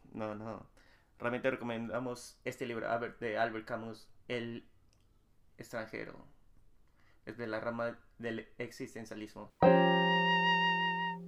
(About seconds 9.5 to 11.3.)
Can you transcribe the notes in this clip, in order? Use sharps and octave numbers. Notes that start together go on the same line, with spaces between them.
F3 C#4 G4 C5 G5 A#5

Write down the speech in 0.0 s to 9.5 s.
No, no. Realmente recomendamos este libro de Albert Camus, El extranjero. Es de la rama del existencialismo.